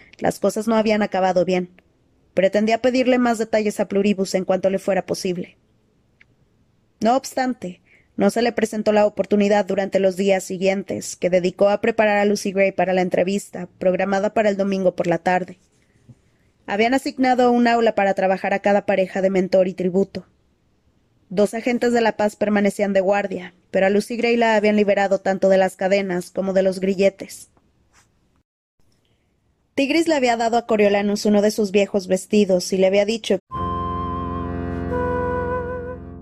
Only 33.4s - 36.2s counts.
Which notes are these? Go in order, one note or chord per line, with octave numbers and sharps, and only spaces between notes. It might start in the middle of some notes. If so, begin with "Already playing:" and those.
C2 F2 C6
B4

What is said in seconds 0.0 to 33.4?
las cosas no habían acabado bien. Pretendía pedirle más detalles a Pluribus en cuanto le fuera posible. No obstante, No se le presentó la oportunidad durante los días siguientes, que dedicó a preparar a Lucy Gray para la entrevista, programada para el domingo por la tarde. Habían asignado un aula para trabajar a cada pareja de mentor y tributo. Dos agentes de la paz permanecían de guardia, pero a Lucy Gray la habían liberado tanto de las cadenas como de los grilletes. Tigris le había dado a Coriolanus uno de sus viejos vestidos y le había dicho